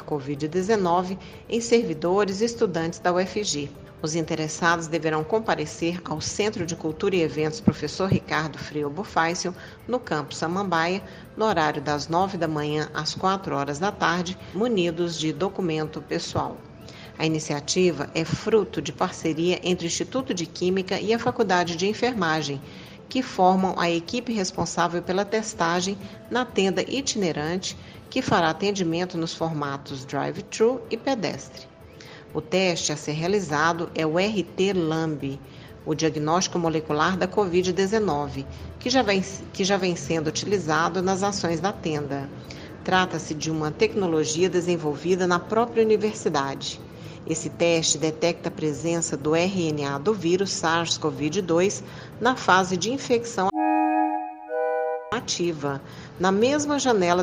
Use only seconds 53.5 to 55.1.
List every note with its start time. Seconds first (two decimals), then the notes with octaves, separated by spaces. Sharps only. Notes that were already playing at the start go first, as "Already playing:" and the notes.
53.53 D#4 F#5 G#5
54.49 B4 D#5 G5 F#6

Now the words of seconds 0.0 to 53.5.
Covid-19 em servidores e estudantes da UFG. Os interessados deverão comparecer ao Centro de Cultura e Eventos Professor Ricardo Freio Bufácio, no Campo Samambaia, no horário das 9 da manhã às 4 horas da tarde, munidos de documento pessoal. A iniciativa é fruto de parceria entre o Instituto de Química e a Faculdade de Enfermagem, que formam a equipe responsável pela testagem na tenda itinerante, que fará atendimento nos formatos drive-thru e pedestre. O teste a ser realizado é o RT-LAMB, o diagnóstico molecular da Covid-19, que, já vem, que já vem sendo utilizado nas ações da tenda. Trata-se de uma tecnologia desenvolvida na própria universidade. Esse teste detecta a presença do RNA do vírus SARS-CoV-2 na fase de infecção